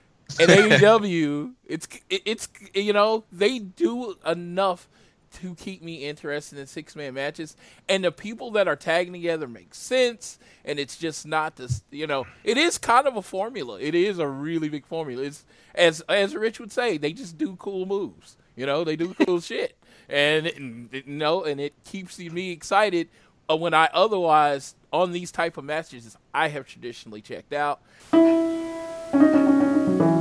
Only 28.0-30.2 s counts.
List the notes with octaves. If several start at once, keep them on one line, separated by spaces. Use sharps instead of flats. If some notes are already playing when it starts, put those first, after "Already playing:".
E4
C#4
D#4
C#4
C#4
C#4
D#4
F#3
E3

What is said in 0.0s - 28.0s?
And AEW, it's it's you know they do enough to keep me interested in six-man matches, and the people that are tagging together make sense, and it's just not this. You know, it is kind of a formula. It is a really big formula. It's as as Rich would say, they just do cool moves. You know, they do cool shit, and you know, and it keeps me excited uh, when I otherwise on these type of matches I have traditionally checked out.